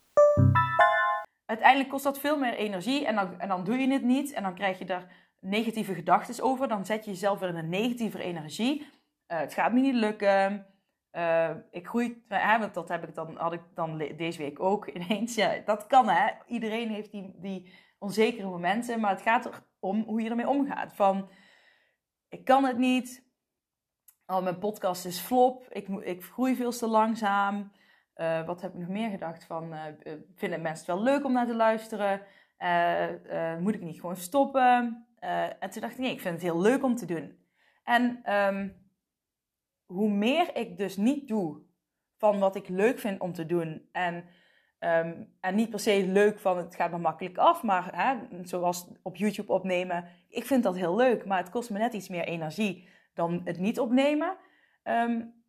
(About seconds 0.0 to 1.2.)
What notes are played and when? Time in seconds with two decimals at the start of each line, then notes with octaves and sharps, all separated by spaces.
0.17 D5
0.37 G2 C3
0.55 B5 E6 A6
0.79 E5 F5 G#5 C6 F#6 A6